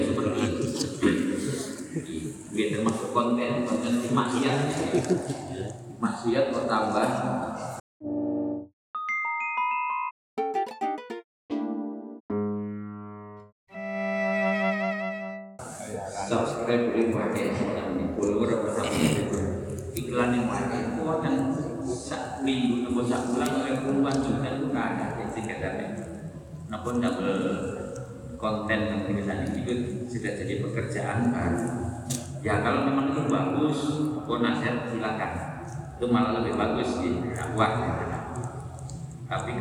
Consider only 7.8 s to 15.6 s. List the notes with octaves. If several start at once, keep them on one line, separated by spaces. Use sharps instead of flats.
F#2 A#2 D4
D#6
C7
A#5
D#7
B5
E7
C6
C#4 A4 G5
F4 G4 A4
B4 A5
D4 D#4 G4
B4
F4 A#4
A3 A#3 D4 E4 G4
G#2
G3 E5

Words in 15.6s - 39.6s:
subscribe beli pakai follower apa iklan yang pakai itu kan sak minggu atau sak bulan oleh puluhan juta itu nggak ada jadi katanya namun double konten yang misalnya itu sudah jadi pekerjaan baru. Ya kalau memang itu bagus nasihat silakan. Itu malah lebih bagus di dakwah tapi